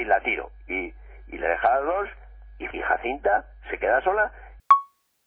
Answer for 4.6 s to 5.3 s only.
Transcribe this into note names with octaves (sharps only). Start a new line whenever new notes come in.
C#6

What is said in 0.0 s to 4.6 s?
la tiro. Y, y le deja a los dos y Jacinta se queda sola